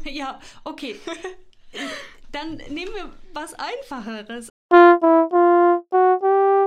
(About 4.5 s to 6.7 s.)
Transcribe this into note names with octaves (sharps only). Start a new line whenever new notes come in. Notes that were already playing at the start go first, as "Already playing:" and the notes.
F4
E4
F4
F#4
G4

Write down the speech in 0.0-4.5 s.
Ja, okay dann nehmen wir was Einfacheres.